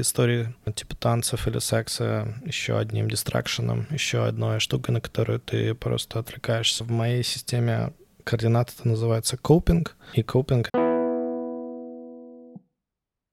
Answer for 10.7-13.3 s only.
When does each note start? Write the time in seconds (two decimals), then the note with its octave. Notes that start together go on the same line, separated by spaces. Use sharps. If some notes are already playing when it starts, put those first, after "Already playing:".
10.74 B3 E4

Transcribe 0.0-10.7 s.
истории типа танцев или секса еще одним дистракшеном, еще одной штукой, на которую ты просто отвлекаешься. В моей системе координат это называется копинг, и копинг—